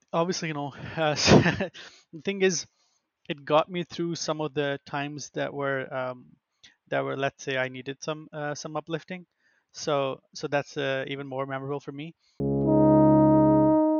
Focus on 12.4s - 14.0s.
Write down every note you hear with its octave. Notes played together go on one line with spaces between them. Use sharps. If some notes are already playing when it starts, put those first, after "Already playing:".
Already playing: C#2 C#3 G#3
D#4